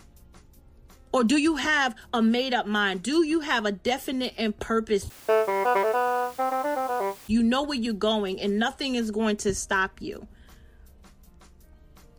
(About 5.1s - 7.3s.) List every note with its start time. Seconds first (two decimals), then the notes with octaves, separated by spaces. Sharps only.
5.29 A3
5.47 G3
5.65 B3
5.75 G3
5.83 A3
5.93 B3
6.39 C4
6.51 C4
6.64 D4
6.76 C4
6.89 B3
7.00 G3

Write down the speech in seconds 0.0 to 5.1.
Or do you have a made up mind? Do you have a definite and purpose?